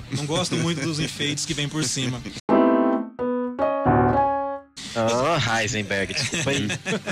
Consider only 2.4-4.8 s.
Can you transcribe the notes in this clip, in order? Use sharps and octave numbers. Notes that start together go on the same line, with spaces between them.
A3 B3 C4 D#4 E4 G4
B3
C#4 D#5
A1 D2 B2
C#4 G#5